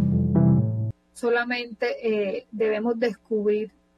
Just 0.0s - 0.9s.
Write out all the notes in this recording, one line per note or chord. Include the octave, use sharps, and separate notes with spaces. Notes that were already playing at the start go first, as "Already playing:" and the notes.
Already playing: F2 C3 E3 G3
F2
C3 E3 G3
A2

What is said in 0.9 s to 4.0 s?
Solamente debemos descubrir